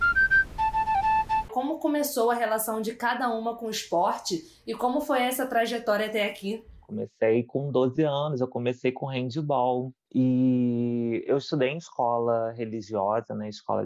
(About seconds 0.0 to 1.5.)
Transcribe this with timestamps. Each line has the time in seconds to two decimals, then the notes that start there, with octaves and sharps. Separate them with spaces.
0.01 F6
0.15 G6
0.30 G6
0.58 A5
0.73 A5
0.86 A5
0.94 G5
1.02 A5
1.29 A5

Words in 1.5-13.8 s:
como começou a relação de cada uma com o esporte e como foi essa trajetória até aqui. Comecei com 12 anos, eu comecei com handball e eu estudei em escola religiosa, na né, escola